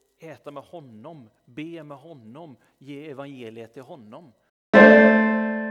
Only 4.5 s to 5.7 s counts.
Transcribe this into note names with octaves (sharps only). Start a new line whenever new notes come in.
A3 C5 D5